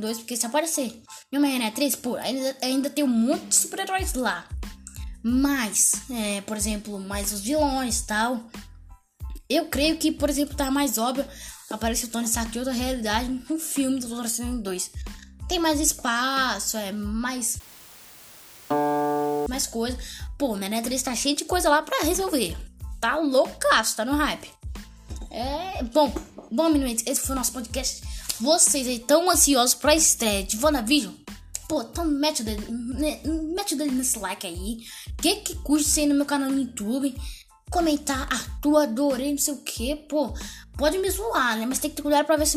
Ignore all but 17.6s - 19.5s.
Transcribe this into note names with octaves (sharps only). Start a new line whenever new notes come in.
D3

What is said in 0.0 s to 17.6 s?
2, porque se aparecer em Homem-Aranha 3, pô, ainda, ainda tem um monte de super-heróis lá mais, é, por exemplo, mais os vilões tal. Eu creio que, por exemplo, tá mais óbvio aparecer o Tony Stark em outra realidade no filme do Doutor Estranho 2. Tem mais espaço, é mais,